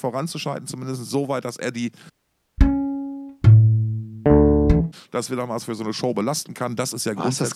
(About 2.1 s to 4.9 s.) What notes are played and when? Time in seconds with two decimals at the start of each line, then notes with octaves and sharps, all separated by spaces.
2.61 C#4
3.44 A2
4.26 D2 D3
4.70 E3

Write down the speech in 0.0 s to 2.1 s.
voranzuschreiten, zumindest so weit, dass er die,